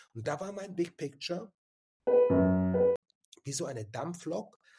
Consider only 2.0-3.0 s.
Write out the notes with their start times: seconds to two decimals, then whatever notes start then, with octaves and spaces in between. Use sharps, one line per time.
2.07 B4
2.30 F#2
2.74 B4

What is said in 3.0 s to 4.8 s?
wie so eine Dampflok